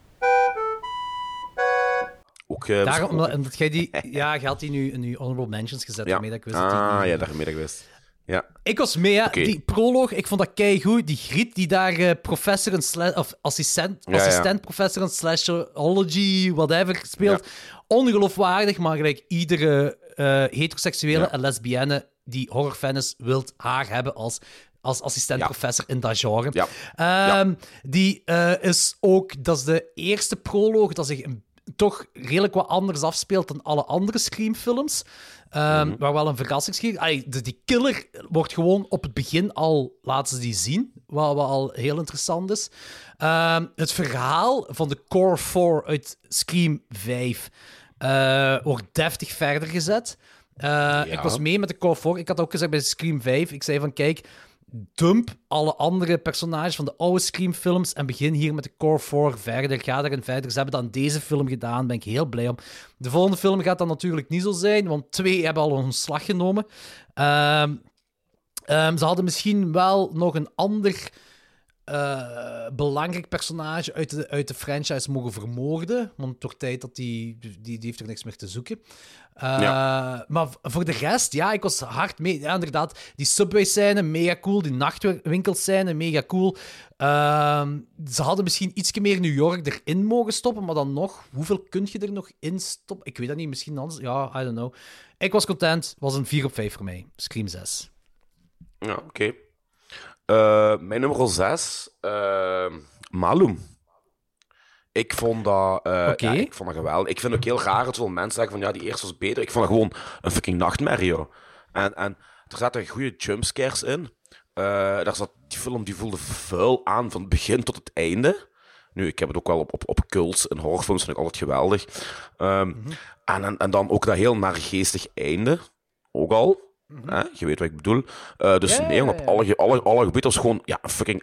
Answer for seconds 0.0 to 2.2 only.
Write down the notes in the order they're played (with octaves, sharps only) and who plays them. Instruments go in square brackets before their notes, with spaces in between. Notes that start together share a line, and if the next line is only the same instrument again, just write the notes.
[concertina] B4 G5
A4
B5
B4 C#5 F#5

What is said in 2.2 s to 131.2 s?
Ook eh, Daarom, omdat, omdat jij die... Ja, je had die nu in je honorable mentions gezet, daarmee dat ik wist dat die Ah, ja, daarmee dat ik wist. Ja. Ik was mee. Die proloog, ik vond dat keigoed. Die Griet die daar professor en sla- of assistent, Ja, ja. assistent professor en slashology, whatever, speelt. Ongeloofwaardig, maar gelijk iedere heteroseksuele en lesbienne die horrorfan is, wilt haar hebben als, als assistent Ja. professor in dat genre. Ja. Ehm, Die eh, is ook, dat is de eerste proloog dat zich een- toch redelijk wat anders afspeelt dan alle andere Scream-films. Ehm, Waar wel een verrassing schiet. Ay, de, die killer wordt gewoon op het begin al, laten ze die zien, wat, wat al heel interessant is. Ehm, het verhaal van de Core 4 uit Scream 5 eh, wordt deftig verder gezet. Eh, Ik was mee met de Core 4. Ik had ook gezegd bij Scream 5, ik zei van kijk, dump alle andere personages van de oude Scream-films en begin hier met de Core 4 verder. Ga erin verder. Ze hebben dan deze film gedaan, ben ik heel blij om. De volgende film gaat dan natuurlijk niet zo zijn, want twee hebben al een slag genomen. Ehm, ehm, ze hadden misschien wel nog een ander eh, belangrijk personage uit de, uit de franchise mogen vermoorden. Want door tijd dat die, die, die heeft er niks meer te zoeken. Eh, Maar voor de rest, ja, ik was hard mee. Ja, inderdaad, die subway-scène, mega cool. Die nachtwinkelscène, mega cool. Ehm, ze hadden misschien iets meer New York erin mogen stoppen, maar dan nog, hoeveel kun je er nog in stoppen? Ik weet dat niet, misschien anders. Ja, I don't know. Ik was content, was een 4 op 5 voor mij. Scream 6. Ja, oké. Eh, mijn nummer 6, Malum. Ik vond dat, eh, ja, ik vond dat geweldig. Ik vind het ook heel raar dat veel mensen zeggen van ja, die eerste was beter. Ik vond dat gewoon een fucking nachtmerrie, joh. En, en er zaten goede jumpscares in. Eh, daar zat, die film die voelde vuil aan van het begin tot het einde. Nu, ik heb het ook wel op, op, op cults en horrorfilms, vind ik altijd geweldig. Ehm, en, en, en dan ook dat heel naargeestig einde. Ook al. Hè? Je weet wat ik bedoel. Eh, dus nee, op alle, alle, alle gebieden was gewoon, ja, fucking...